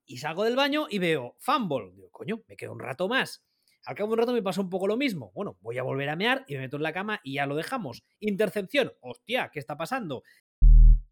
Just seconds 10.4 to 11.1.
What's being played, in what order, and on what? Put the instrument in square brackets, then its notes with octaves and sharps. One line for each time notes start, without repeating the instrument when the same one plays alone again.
[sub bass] D#1